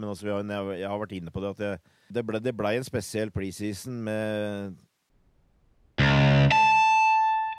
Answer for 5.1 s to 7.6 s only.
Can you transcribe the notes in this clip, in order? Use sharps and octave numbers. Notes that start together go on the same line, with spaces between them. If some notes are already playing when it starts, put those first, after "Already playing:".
C#2
A5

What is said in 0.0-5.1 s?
Men altså, jeg, jeg, har vært inne på det at jeg, det, ble, ble en spesiell preseason med